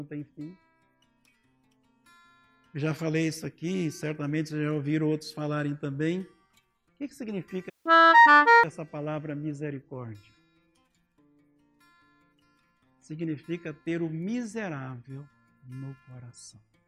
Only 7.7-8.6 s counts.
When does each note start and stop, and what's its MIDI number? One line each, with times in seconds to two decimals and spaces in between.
7.88 8.09 64
8.13 8.26 82
8.27 8.39 62
8.46 8.61 70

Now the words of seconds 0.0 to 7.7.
tem fim, já falei isso aqui, certamente já ouviram outros falarem também. O que, que significa